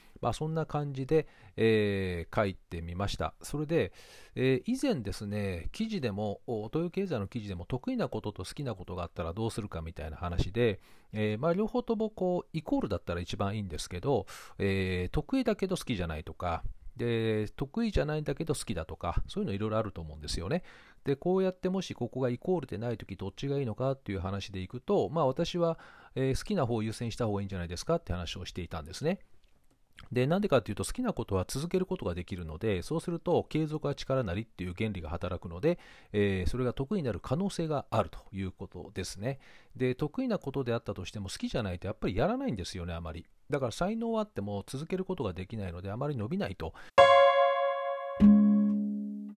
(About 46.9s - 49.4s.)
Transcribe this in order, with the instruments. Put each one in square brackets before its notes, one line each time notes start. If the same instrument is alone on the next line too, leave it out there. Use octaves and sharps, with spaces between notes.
[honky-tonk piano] C#5 F5 C6
[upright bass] G#3 C#4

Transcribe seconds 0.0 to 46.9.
まあ、そんな感じで、えー、書いてみました。それで、えー、以前ですね、記事でも、東洋経済の記事でも得意なことと好きなことがあったらどうするかみたいな話で、えー、まあ、両方ともこうイコールだったら一番いいんですけど、え得意だけど好きじゃないとか、で、得意じゃないんだけど好きだとか、そういうのいろいろあると思うんですよね。で、こうやってもしここがイコールでないときどっちがいいのかっていう話でいくと、まあ私は、えー、好きな方を優先した方がいいんじゃないですかって話をしていたんですね。で、なんでかっていうと好きなことは続けることができるので、そうすると継続は力なりっていう原理が働くので、えー、それが得意になる可能性があるということですね。で、得意なことであったとしても好きじゃないとやっぱりやらないんですよね、あまり。だから才能はあっても続けることができないのであまり伸びないと